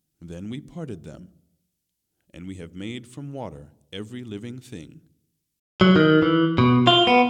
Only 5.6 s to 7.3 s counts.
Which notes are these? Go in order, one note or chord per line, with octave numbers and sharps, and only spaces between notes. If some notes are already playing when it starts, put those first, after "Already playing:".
F#3
D#3
E3
B2
F4
B3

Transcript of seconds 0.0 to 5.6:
Then we parted them, and we have made from water every living thing.